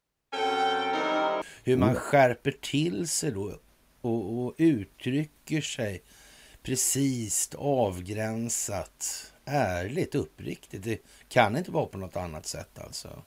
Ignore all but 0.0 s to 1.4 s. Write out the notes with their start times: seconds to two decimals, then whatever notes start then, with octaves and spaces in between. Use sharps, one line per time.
0.32 F#2 C4 C#4 A4 F#5 G5
0.93 D#3 G3 C4 D#4 E4 A#4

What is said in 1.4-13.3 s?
Hur man mm. skärper till sig då och, och uttrycker sig precis avgränsat, ärligt, uppriktigt. Det kan inte vara på något annat sätt alltså